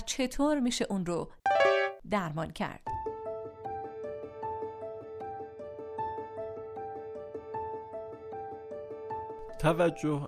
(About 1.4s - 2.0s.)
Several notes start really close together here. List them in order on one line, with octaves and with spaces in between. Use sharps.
G5 D5 E5 C#5 G4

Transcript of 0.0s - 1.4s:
چطور میشه اون رو